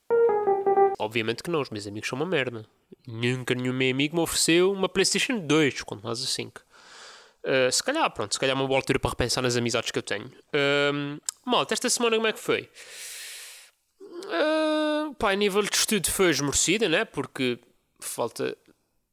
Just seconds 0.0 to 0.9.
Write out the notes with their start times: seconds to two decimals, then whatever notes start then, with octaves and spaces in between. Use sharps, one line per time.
0.11 A#4
0.29 G#4
0.47 G4
0.66 G4
0.77 G4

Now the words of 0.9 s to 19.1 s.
Obviamente que não, os meus amigos são uma merda. Nunca nenhum meu amigo me ofereceu uma PlayStation 2, quando mais a 5. Uh, se calhar, pronto, se calhar é uma boa altura para repensar nas amizades que eu tenho. Uh, malta, esta semana como é que foi? Uh, pá, a nível de estudo foi esmorecida, né? Porque falta